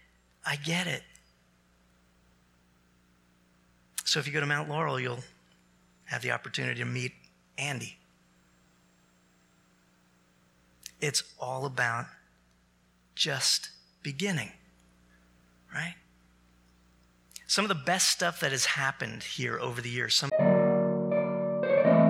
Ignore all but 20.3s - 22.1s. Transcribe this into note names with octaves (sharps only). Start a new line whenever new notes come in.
D#5
D3 F#3 A#3 D5
D5
C5
C#5
D5
E3 A3 C4 D#5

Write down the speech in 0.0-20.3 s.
i get it so if you go to mount laurel you'll have the opportunity to meet andy it's all about just beginning, right? Some of the best stuff that has happened here over the years, some